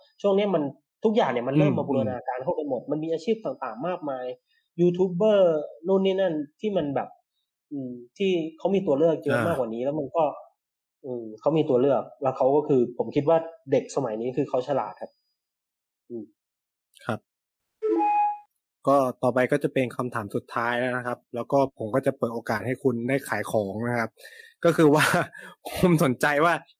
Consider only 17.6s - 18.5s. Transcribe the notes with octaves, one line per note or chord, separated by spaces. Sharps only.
A4
E4
G#5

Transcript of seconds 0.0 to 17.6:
ช่วงนี้มันทุกอย่างเนี่ยมันเริ่มมาบูรณาการเข้ากันหมด มันมีอาชีพต่างๆมากมายยูทูบเบอร์นู่นนี่นั่นที่มันแบบอืม ที่เขามีตัวเลือกเยอะมากกว่านี้ แล้วมันก็อืมเขามีตัวเลือก แล้วเขาก็คือ ผมคิดว่าเด็กสมัยนี้คือเขาฉลาดครับอืมครับ